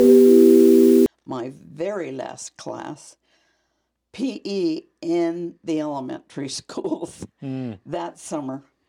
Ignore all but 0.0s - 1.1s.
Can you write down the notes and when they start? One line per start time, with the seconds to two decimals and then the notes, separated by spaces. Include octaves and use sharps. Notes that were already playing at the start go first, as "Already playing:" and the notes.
Already playing: B3 G4 B4
0.25 E4
0.61 B3